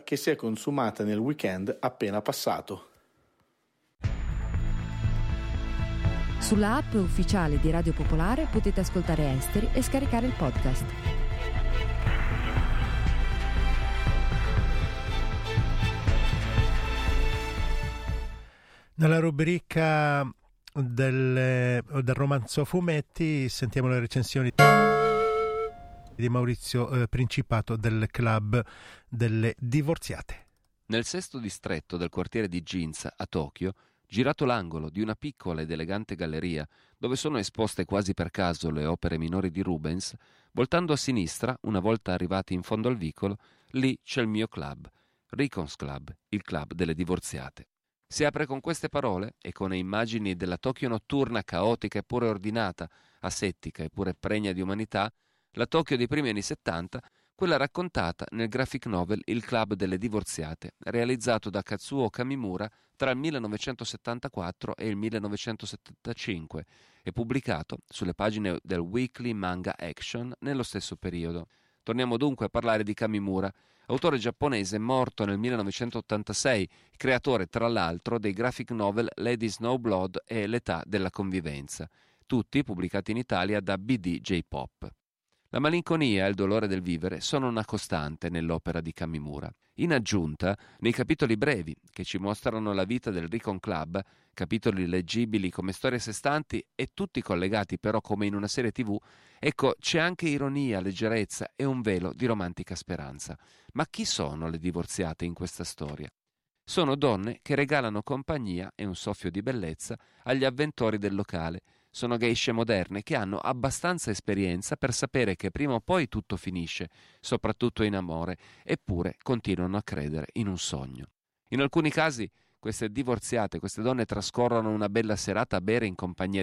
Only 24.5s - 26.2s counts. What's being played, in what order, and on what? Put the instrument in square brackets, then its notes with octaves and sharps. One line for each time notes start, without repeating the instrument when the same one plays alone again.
[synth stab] D3 G#3 [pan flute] A4 [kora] C#5 [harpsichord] F5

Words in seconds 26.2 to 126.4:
di Maurizio eh, Principato del club delle divorziate. Nel sesto distretto del quartiere di Ginza a Tokyo, girato l'angolo di una piccola ed elegante galleria dove sono esposte quasi per caso le opere minori di Rubens, voltando a sinistra, una volta arrivati in fondo al vicolo, lì c'è il mio club, Ricon's Club, il club delle divorziate. Si apre con queste parole e con le immagini della Tokyo notturna caotica eppure ordinata, asettica eppure pregna di umanità, la Tokyo dei primi anni 70, quella raccontata nel graphic novel Il Club delle Divorziate, realizzato da Katsuo Kamimura tra il 1974 e il 1975 e pubblicato sulle pagine del Weekly Manga Action nello stesso periodo. Torniamo dunque a parlare di Kamimura, autore giapponese morto nel 1986, creatore tra l'altro dei graphic novel Lady Snowblood e L'età della convivenza, tutti pubblicati in Italia da BD J-Pop. La malinconia e il dolore del vivere sono una costante nell'opera di Kamimura. In aggiunta, nei capitoli brevi, che ci mostrano la vita del Recon Club, capitoli leggibili come storie a sé stanti e tutti collegati però come in una serie tv, ecco, c'è anche ironia, leggerezza e un velo di romantica speranza. Ma chi sono le divorziate in questa storia? Sono donne che regalano compagnia e un soffio di bellezza agli avventori del locale, sono geishe moderne che hanno abbastanza esperienza per sapere che prima o poi tutto finisce, soprattutto in amore, eppure continuano a credere in un sogno. In alcuni casi queste divorziate, queste donne trascorrono una bella serata a bere in compagnia